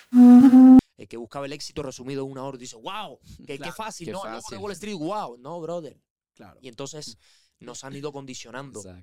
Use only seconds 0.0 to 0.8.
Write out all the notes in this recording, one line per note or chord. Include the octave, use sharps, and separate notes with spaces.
B3
C#4
C4